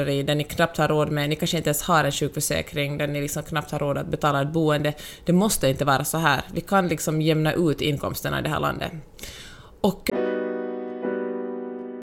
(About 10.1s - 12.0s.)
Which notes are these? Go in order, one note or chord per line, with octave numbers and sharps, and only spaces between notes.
G3 B3 D#4 F#4 B4
G3 B3 D#4 F#4 B4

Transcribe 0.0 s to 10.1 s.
er i, där ni knappt har råd med, ni kanske inte ens har en sjukförsäkring, där ni liksom knappt har råd att betala ett boende, det måste inte vara så här. Vi kan liksom jämna ut inkomsterna i det här landet. Och,